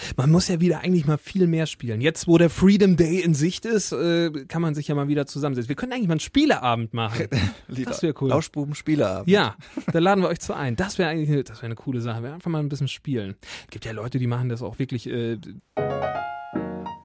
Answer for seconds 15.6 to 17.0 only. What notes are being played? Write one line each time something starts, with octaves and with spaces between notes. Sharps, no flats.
F2 C#3 G#3 B3 D#5 F#5
C#5 F5
D#5 F#5
F5 G#5
F2 D#3 F#3 A#3
A#5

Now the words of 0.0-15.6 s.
Man muss ja wieder eigentlich mal viel mehr spielen. Jetzt, wo der Freedom Day in Sicht ist, äh, kann man sich ja mal wieder zusammensetzen. Wir können eigentlich mal einen Spieleabend machen. Das wäre cool. Lauschbuben Spieler. Ja, da laden wir euch zu ein. Das wäre eigentlich eine, das wäre eine coole Sache. Wir einfach mal ein bisschen spielen. Gibt ja Leute, die machen das auch wirklich äh,